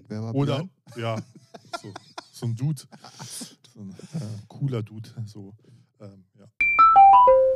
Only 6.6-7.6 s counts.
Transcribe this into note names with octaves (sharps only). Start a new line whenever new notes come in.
D7
E6
G5
B5
C5